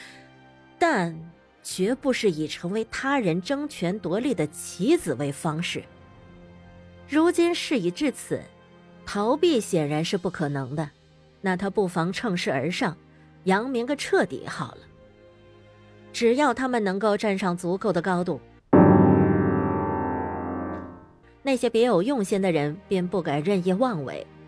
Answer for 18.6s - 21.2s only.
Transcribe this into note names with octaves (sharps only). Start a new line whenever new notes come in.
G#1 F2 D3 D#3 F#3 G3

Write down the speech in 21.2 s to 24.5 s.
那些别有用心的人便不敢任意妄为，